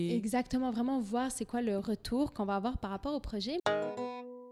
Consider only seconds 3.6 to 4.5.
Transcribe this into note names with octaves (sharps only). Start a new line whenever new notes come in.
D#3 G#3
B3
B3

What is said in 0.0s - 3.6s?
exactement vraiment voir c'est quoi le retour qu'on va avoir par rapport au projet.